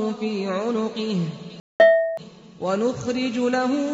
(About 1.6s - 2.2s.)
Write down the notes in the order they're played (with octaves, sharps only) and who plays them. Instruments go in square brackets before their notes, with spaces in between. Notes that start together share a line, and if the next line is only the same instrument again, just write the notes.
[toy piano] E5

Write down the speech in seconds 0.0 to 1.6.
في عنقه